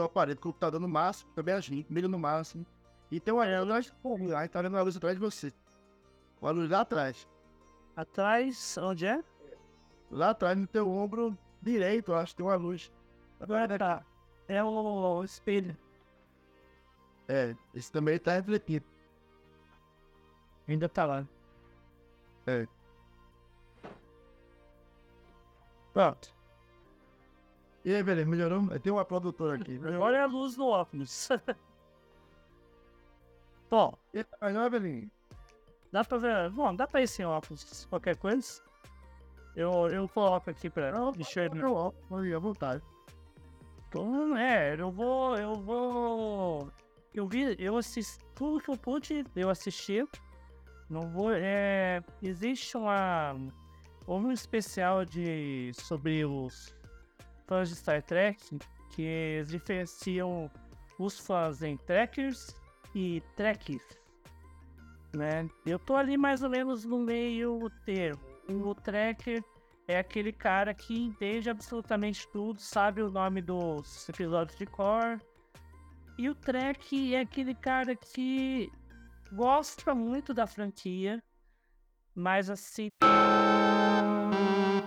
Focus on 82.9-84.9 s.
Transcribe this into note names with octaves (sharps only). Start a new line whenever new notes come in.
G#3 E4 A4 C5 C#5 G5 E6
G3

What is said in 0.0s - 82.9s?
aparelho, computador no máximo, também ajuda, brilho no máximo. E tem uma luz, aí tá vendo uma luz atrás de você. Uma luz lá atrás. Atrás, onde é? Lá atrás, no teu ombro direito, acho que tem uma luz. Agora tá. É o, o espelho. É, esse também tá refletido. Ainda tá lá. É. Pronto. E aí, beleza, melhorou? Tem uma produtora aqui. Melhorou? Olha a luz no óculos. Bom. E aí, não, Evelyn? Dá pra ver. Bom, dá pra ir sem óculos, qualquer coisa. Eu, eu coloco aqui pra não, enxergar. Eu óculos, à vontade. Então, é, eu vou. Eu vou. Eu vi, eu assisti tudo que eu pude, eu assisti. Não vou. É, existe uma. Houve um especial de sobre os fãs de Star Trek que diferenciam os fãs em Trekkers e Trekkies. Né? Eu tô ali mais ou menos no meio termo. O Trekker é aquele cara que entende absolutamente tudo, sabe o nome dos episódios de core. E o Trek é aquele cara que gosta muito da franquia, mas assim